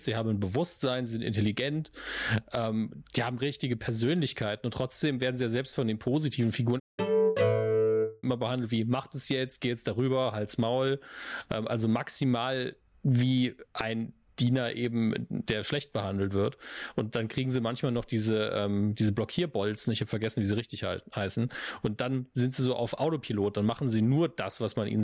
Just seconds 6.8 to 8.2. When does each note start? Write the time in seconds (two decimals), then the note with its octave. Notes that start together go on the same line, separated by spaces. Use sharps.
6.99 G3 A4
7.37 A2 B4 C#5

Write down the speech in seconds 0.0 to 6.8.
Sie haben ein Bewusstsein, sie sind intelligent, ähm, die haben richtige Persönlichkeiten und trotzdem werden sie ja selbst von den positiven Figuren